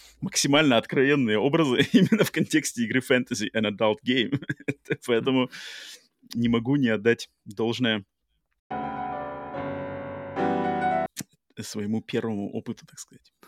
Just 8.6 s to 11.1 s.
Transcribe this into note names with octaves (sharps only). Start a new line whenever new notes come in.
E1 D2 C#3 F#5
G5
F#5
D5
G1 F#2 C#3 C#5
F#2 E3 G3 B3 G5
F#5
F#5
E5